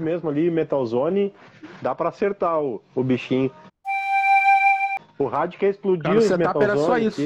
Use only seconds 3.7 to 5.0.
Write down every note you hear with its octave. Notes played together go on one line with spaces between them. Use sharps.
G5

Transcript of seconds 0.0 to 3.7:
mesmo ali, Metal Zone, dá para acertar o, o bichinho.